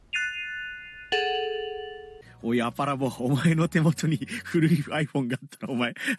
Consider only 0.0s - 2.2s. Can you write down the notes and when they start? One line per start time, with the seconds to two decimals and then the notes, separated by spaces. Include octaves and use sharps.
0.13 F#6 A6 C7 D#7 F7
1.12 G#4 A4 F#5 A6 F7 F#7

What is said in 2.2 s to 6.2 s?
おい、アパラボ、お前の手元に古い iPhone があったら、お前、